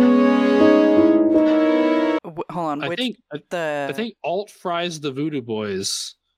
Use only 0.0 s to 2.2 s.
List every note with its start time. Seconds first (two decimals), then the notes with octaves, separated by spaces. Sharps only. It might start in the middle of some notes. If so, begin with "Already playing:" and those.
Already playing: G#3 B3 C#4 G#4 C#5
0.60 D#4
0.97 E4
1.34 B3 D#4 E4 A#4 C#5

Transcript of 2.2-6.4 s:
Hold on, I which think the? I think alt fries the voodoo boys